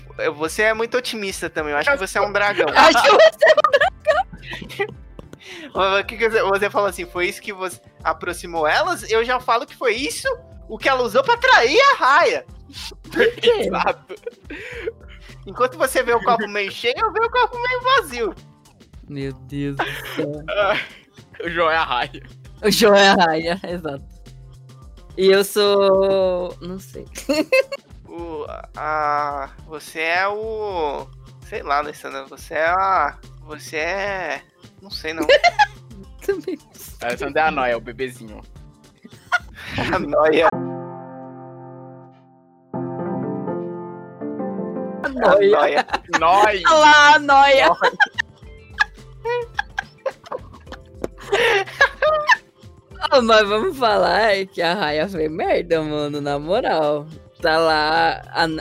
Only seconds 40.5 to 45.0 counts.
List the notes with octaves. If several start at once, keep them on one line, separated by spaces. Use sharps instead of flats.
C3 F3
C3 F3
F3
G3
C3 F3
D3 G3
F3 A3
A3 D4
G3 C4
F3 A3
G3 C4